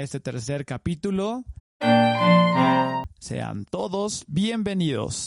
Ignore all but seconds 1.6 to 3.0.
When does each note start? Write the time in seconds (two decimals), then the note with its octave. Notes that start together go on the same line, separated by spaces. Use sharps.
1.81 A#2 A#3 D4 G5
2.18 F3 D4 C6
2.55 C3 G3 C4 A#5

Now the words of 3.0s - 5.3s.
Sean todos bienvenidos.